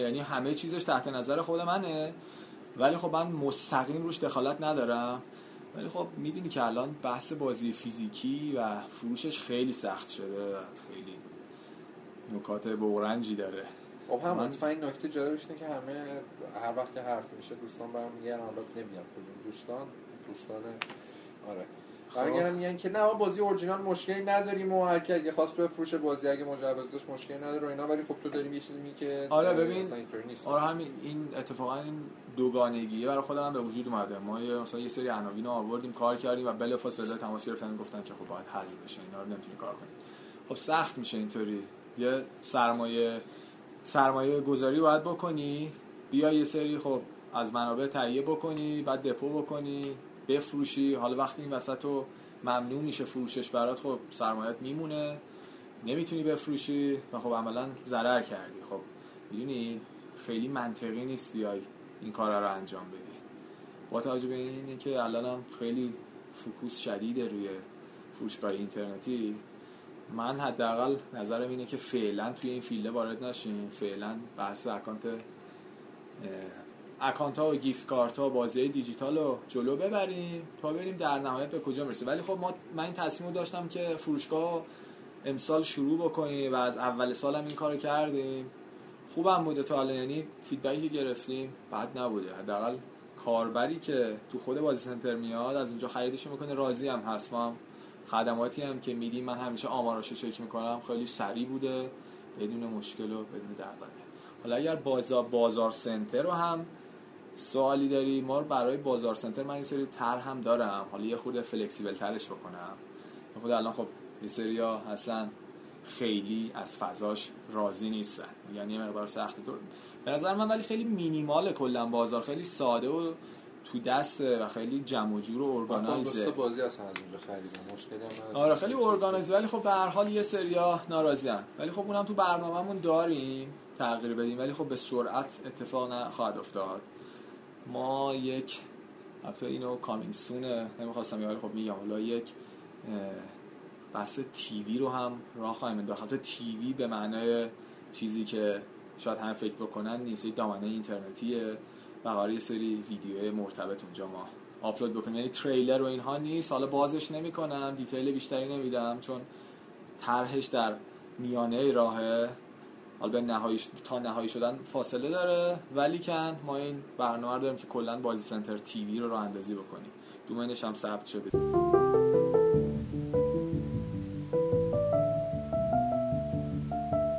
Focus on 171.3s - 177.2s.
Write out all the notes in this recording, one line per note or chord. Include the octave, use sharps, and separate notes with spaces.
D2 G4
E3 F4
C3 G4
C3 A4
E3 B4
E3 A4
D2
E1
D3
D2 B4
E3
D2
A1
G2
D3
E3 B4
A1 B4
A1 D5
D3 E5
D3
D2
B1 E5
B2 F5
B2 E5
D2
D2
D2
D3 F5
D2 E5